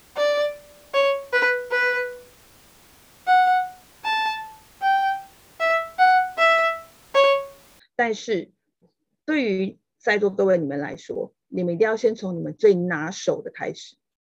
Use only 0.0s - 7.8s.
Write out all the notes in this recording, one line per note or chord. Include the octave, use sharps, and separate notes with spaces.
D5
C#5
B4
B4
F#5
A5
G5
E5
F#5
E5
C#5